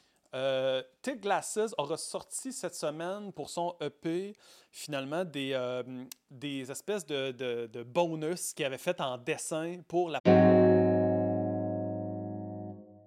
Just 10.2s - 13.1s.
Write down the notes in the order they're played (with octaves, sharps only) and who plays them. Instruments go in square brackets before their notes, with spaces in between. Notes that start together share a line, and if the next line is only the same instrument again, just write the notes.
[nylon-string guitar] G#2 F#3 G#3 C4 F#4